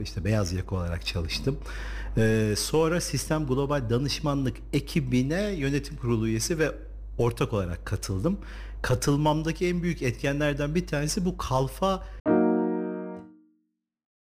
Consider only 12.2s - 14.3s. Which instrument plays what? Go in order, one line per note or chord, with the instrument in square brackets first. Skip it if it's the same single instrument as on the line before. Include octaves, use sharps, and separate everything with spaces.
[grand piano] F#3 A#3 D#4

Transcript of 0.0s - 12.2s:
İşte beyaz yaka olarak çalıştım. Ee, sonra Sistem Global Danışmanlık ekibine yönetim kurulu üyesi ve ortak olarak katıldım. Katılmamdaki en büyük etkenlerden bir tanesi bu kalfa